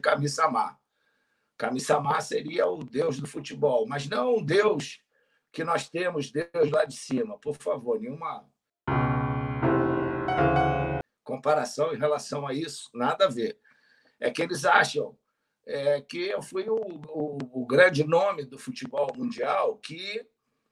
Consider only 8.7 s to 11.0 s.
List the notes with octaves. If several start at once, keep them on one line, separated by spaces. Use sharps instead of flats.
C#2 B2
F1 E2 C3
F#5
D2 C#3 E3 F5
F#5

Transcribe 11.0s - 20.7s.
comparação em relação a isso, nada a ver. É que eles acham é, que eu fui o, o, o, grande nome do futebol mundial que,